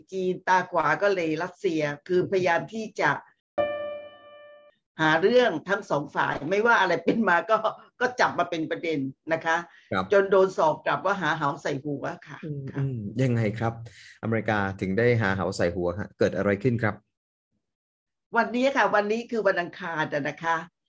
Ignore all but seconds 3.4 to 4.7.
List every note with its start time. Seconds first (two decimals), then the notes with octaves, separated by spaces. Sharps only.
3.58 D5